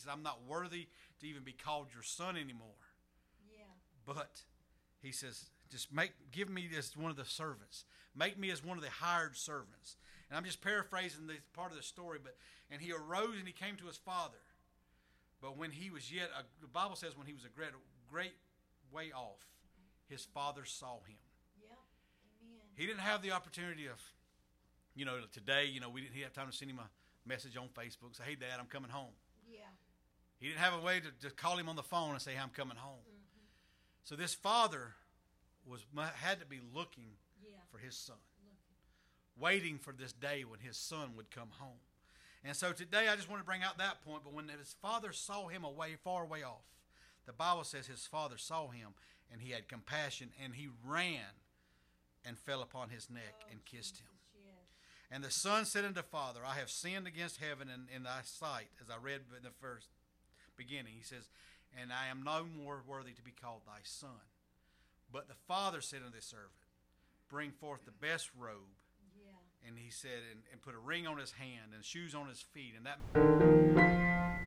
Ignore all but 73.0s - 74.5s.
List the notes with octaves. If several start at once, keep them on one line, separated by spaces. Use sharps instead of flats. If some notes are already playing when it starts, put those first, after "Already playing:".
D3 D#3
D#3 F3 A#3
F3 F4 B6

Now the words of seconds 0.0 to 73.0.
says, I'm not worthy to even be called your son anymore. Yeah. But he says, just make give me as one of the servants. Make me as one of the hired servants. And I'm just paraphrasing this part of the story, but and he arose and he came to his father. But when he was yet, a, the Bible says when he was a great, great way off, his father saw him. Yep. Amen. He didn't have the opportunity of, you know, today, you know, we didn't have time to send him a message on Facebook, say, hey, Dad, I'm coming home. Yeah. He didn't have a way to, to call him on the phone and say, hey, I'm coming home. Mm-hmm. So this father was had to be looking Yeah. for his son, Look. waiting for this day when his son would come home. And so today I just want to bring out that point. But when his father saw him away, far away off, the Bible says his father saw him and he had compassion and he ran and fell upon his neck Oh, and kissed him. Yes. And the son said unto father, I have sinned against heaven and in thy sight, as I read in the first beginning. He says, And I am no more worthy to be called thy son. But the father said unto the servant, Bring forth the best robe. Yeah. And he said, and, and put a ring on his hand and shoes on his feet. And that